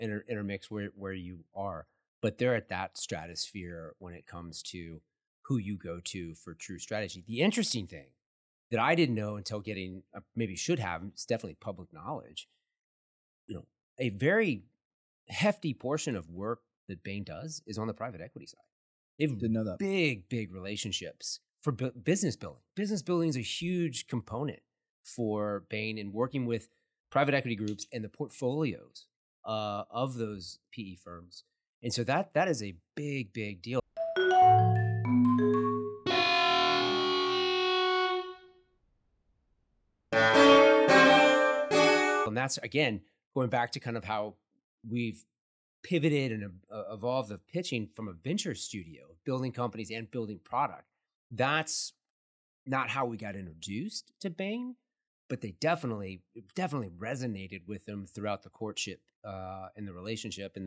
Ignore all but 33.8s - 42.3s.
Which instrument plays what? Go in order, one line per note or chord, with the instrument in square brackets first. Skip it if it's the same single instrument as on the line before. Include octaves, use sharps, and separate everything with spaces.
[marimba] E5
F#4
F#5
A2
F3
A6
B3
C6
G#4
C#6
[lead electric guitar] F#4 F5
[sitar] A2
C#4 D#4 A4
G3 C4 F#4
C4 D4
D4 F#4 G#4